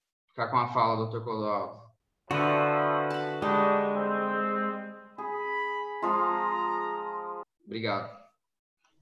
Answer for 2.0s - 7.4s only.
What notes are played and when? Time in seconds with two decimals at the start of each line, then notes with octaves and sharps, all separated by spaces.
2.31 D3 F3 A3 E4 F#4 B4
3.10 A5 B5
3.42 G3 G#3 D4 D#4 F#4
3.93 C4
5.18 G#4 B5
6.02 F3 G#3 F4 A#5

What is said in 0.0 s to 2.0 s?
ficar com a fala, doutor Clodoaldo.